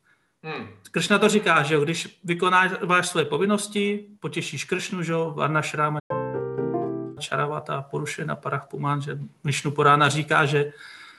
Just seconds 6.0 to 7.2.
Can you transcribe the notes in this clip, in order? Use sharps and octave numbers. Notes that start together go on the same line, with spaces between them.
C2 A4 C5
G4 A#4
C3 E3 A3 G4 A#4
F4
E4 G4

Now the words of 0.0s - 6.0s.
Hmm. Kršna to říká, že jo, když vykonáváš své povinnosti, potěšíš Kršnu, že jo, Varna Šráma